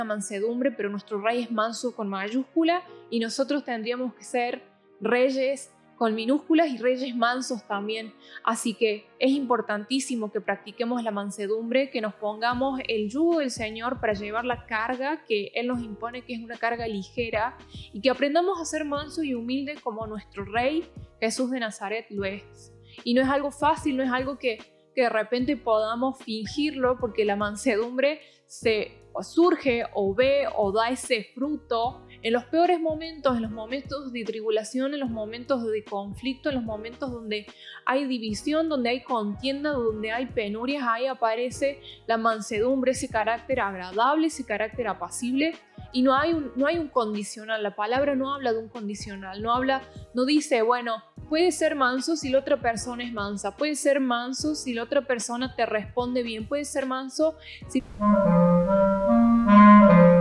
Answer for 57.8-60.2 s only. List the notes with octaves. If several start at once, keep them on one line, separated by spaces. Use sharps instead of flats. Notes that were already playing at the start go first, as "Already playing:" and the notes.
G#3
G3
F3
G3
A#3
G#3
G3
F3